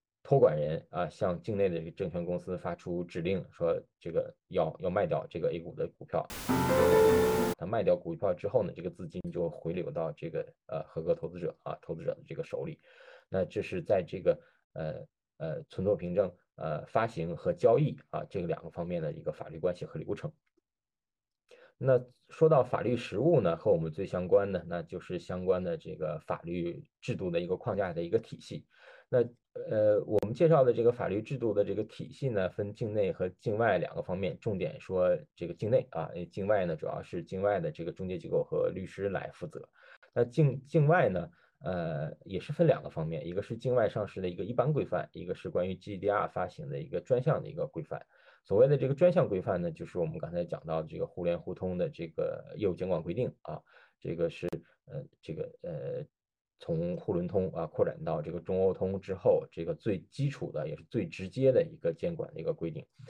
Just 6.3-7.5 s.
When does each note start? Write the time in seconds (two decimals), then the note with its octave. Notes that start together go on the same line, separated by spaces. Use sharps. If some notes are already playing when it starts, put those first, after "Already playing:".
6.49 F#1 F2 C3
6.69 C5
6.78 F#1 E2 C#3 A4 B4
6.92 A4
7.07 F#1 E2 B2
7.38 A#2 F3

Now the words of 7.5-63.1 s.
他卖掉股票之后呢，这个资金就回流到这个呃合格投资者啊投资者的这个手里。那这是在这个呃呃存托凭证呃发行和交易啊这个两个方面的一个法律关系和流程。那说到法律实务呢，和我们最相关的，那就是相关的这个法律制度的一个框架的一个体系。那呃，我们介绍的这个法律制度的这个体系呢，分境内和境外两个方面。重点说这个境内啊，境外呢主要是境外的这个中介机构和律师来负责。那境境外呢，呃，也是分两个方面，一个是境外上市的一个一般规范，一个是关于 GDR 发行的一个专项的一个规范。所谓的这个专项规范呢，就是我们刚才讲到这个互联互通的这个业务监管规定啊，这个是呃这个呃。从沪伦通啊扩展到这个中欧通之后，这个最基础的也是最直接的一个监管的一个规定，